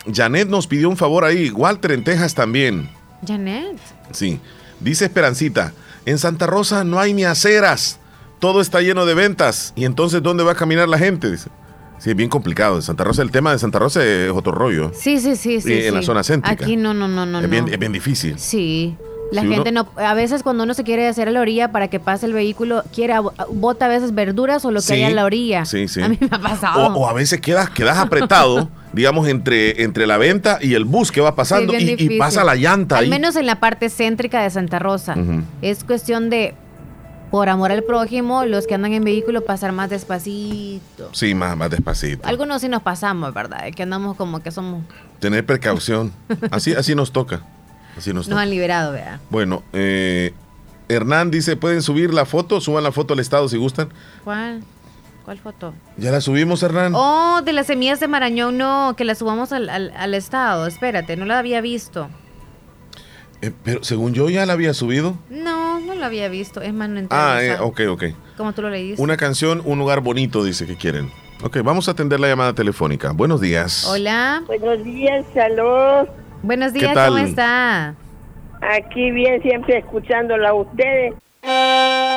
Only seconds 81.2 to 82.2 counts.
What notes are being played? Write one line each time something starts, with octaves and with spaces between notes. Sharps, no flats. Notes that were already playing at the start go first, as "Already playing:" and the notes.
C4 G5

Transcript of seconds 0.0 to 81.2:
Janet nos pidió un favor ahí, Walter en Texas también. Janet. Sí. Dice Esperancita, en Santa Rosa no hay ni aceras, todo está lleno de ventas. ¿Y entonces dónde va a caminar la gente? Dice. Sí, es bien complicado. En Santa Rosa, el tema de Santa Rosa es otro rollo. Sí, sí, sí, sí. Y en la sí. zona céntrica. Aquí no, no, no, no. es, bien, es bien difícil. Sí. La Si gente no, a veces cuando uno se quiere hacer a la orilla para que pase el vehículo, quiere, bota a veces verduras o lo que Sí, hay a la orilla. sí, sí. A mí me ha pasado. O, o a veces quedas, quedas apretado, digamos, entre, entre la venta y el bus que va pasando Sí, y- pasa la llanta Al ahí. menos en la parte céntrica de Santa Rosa. Es cuestión de, por amor al prójimo, los que andan en vehículo pasar más despacito. Sí, más, más despacito. Algunos sí nos pasamos, ¿verdad? Que andamos como que somos, Tener precaución. Así, así nos toca. Así nos nos toca. han liberado, ¿verdad? Bueno, eh, Hernán dice, ¿pueden subir la foto? Suban la foto al estado si gustan. ¿Cuál? ¿Cuál foto? Ya la subimos, Hernán. Oh, de las semillas de Marañón, no, que las subamos al, al, al estado. Espérate, no la había visto. Eh, pero según yo ya la había subido. No, no la había visto. Es más, no entré Ah, eh, ok, ok. ¿Cómo tú lo leíste? Una canción, un lugar bonito, dice que quieren. Ok, vamos a atender la llamada telefónica. Buenos días. Hola. Buenos días, salud. Buenos ¿Qué días, tal? ¿cómo está? Aquí bien, siempre escuchándola a ustedes.